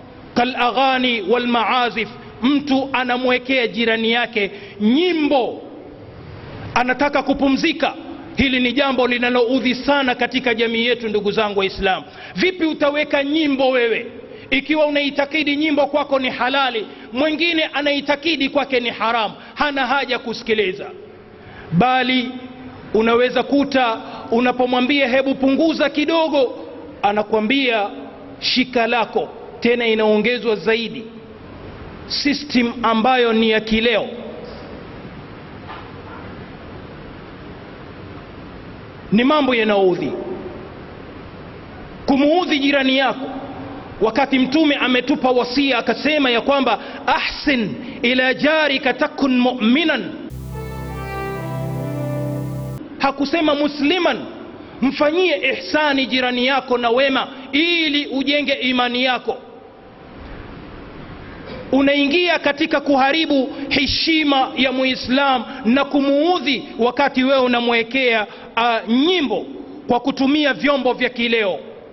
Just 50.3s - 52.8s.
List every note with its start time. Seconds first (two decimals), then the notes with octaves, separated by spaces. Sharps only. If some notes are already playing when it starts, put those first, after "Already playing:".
Already playing: C2 C3 E3
50.52 A4
50.93 G4
51.35 E4
51.76 D4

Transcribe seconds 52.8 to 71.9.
Hakusema musliman mfanyie ihsani jirani yako na wema ili ujenge imani yako. Unaingia katika kuharibu heshima ya muislam na kumuudhi wakati wewe unamwekea uh, nyimbo kwa kutumia vyombo vya kileo